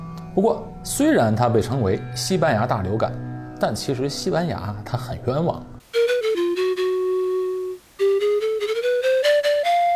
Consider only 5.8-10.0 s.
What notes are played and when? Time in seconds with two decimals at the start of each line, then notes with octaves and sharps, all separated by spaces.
5.94 A#4
6.08 B4
6.22 A4
6.36 F4
6.56 F#4
6.77 F#4
7.99 G4
8.20 G#4
8.41 A4
8.60 G#4
8.67 A4
8.75 A#4
8.82 B4
9.03 C5
9.24 D5
9.44 D5
9.64 F5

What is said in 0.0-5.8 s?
不过，虽然它被称为西班牙大流感，但其实西班牙它很冤枉，